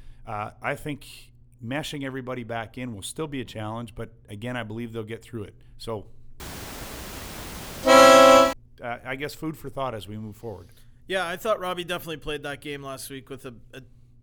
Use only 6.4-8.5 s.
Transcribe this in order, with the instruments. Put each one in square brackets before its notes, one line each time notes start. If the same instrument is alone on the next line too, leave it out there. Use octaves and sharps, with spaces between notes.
[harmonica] C4 C#4 E4